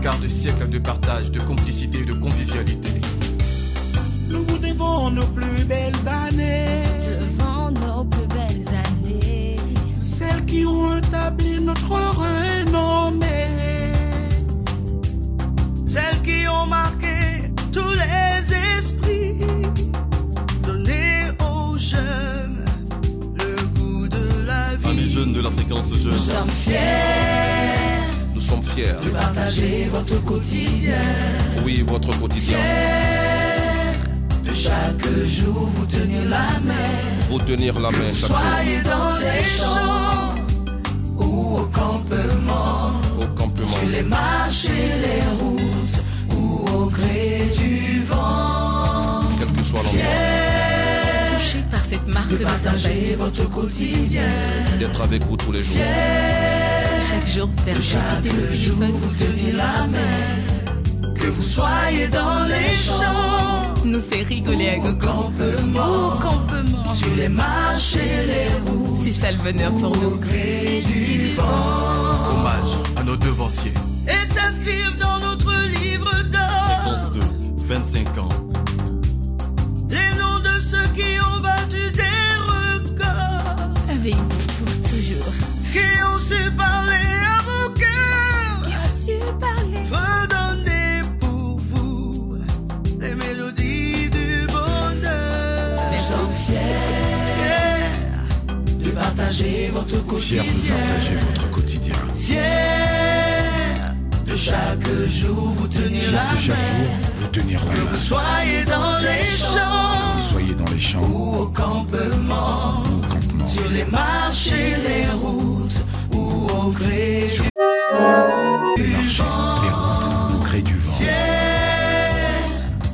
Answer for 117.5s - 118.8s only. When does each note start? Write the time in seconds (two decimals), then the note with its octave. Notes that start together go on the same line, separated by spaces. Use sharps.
117.58 G4 D#5
117.91 G2 G#3 A3 C#4 C#5
118.27 D#2 B4 A#5
118.60 F#4 A#5